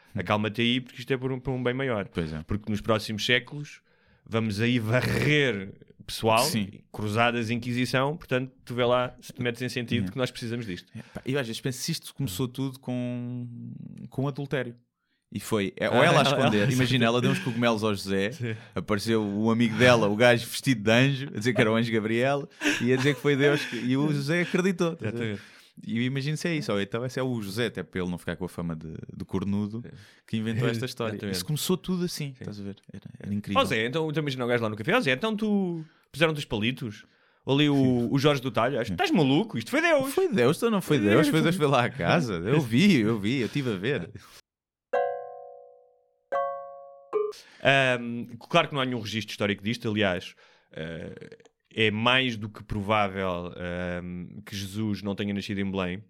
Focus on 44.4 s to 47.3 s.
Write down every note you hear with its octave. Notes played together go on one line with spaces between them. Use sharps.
B4 C#5 D5 F5 F#5 C6
C#5 F5 C#6
G#4 A4 C6